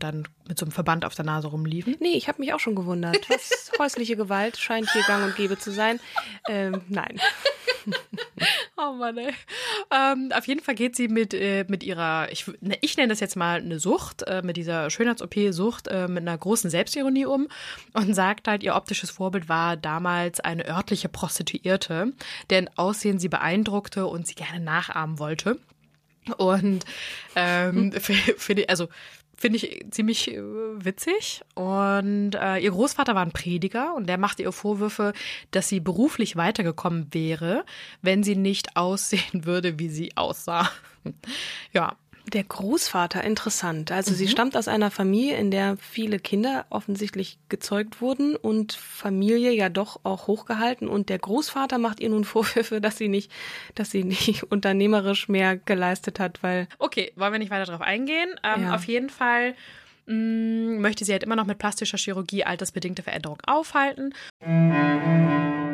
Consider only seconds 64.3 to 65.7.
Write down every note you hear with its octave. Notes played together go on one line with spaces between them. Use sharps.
E3
D3
E3
D3